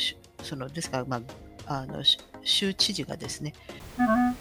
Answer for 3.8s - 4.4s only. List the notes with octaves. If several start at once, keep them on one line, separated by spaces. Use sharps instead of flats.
B3
A3
B3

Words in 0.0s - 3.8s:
そのですから、まあ、あの州知事がですね、